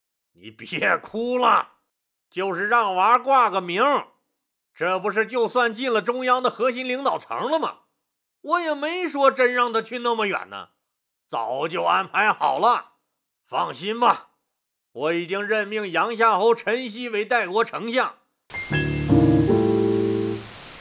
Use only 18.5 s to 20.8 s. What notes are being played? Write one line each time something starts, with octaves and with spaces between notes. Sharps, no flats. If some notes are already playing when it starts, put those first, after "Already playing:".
C7
D1 D2 G#6 E7 G7
D#2 A2 C#3 D4 D#4
A2 G3 A3 F4 G4